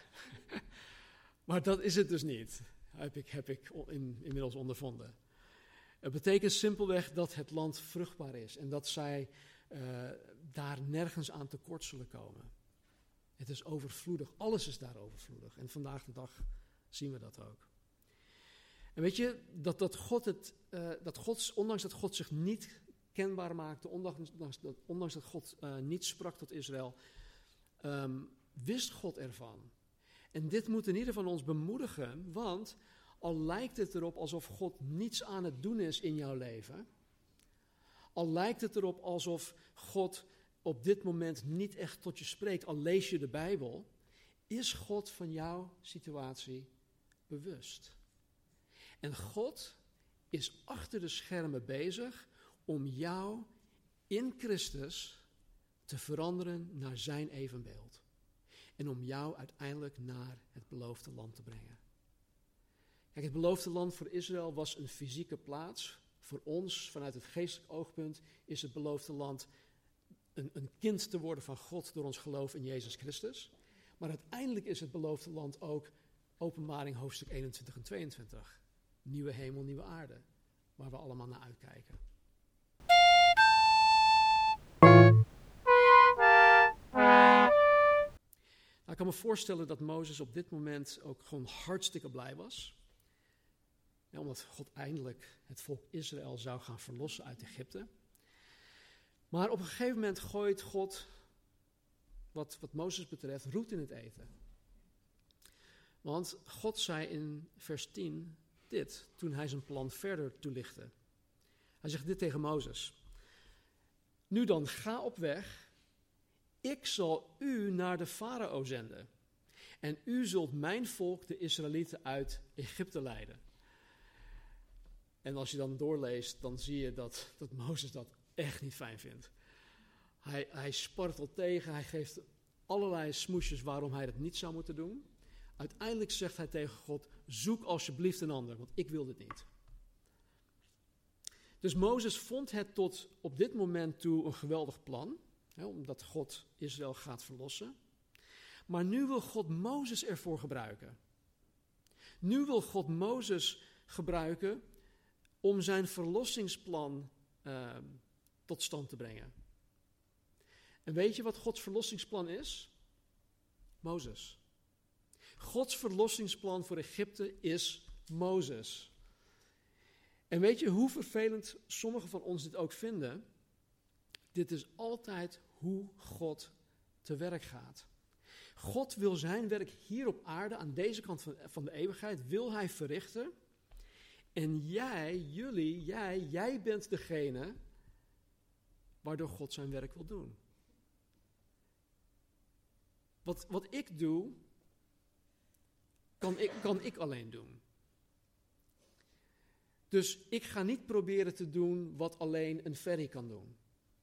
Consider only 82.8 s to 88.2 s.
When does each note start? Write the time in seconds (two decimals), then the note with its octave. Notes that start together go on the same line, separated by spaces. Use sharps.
82.89 F5
83.37 A5 G6
84.83 A2 E3 F4 C#5
85.68 B4 C6
86.19 G4 A#4 F5 A5
86.96 G#3 B3
87.47 D5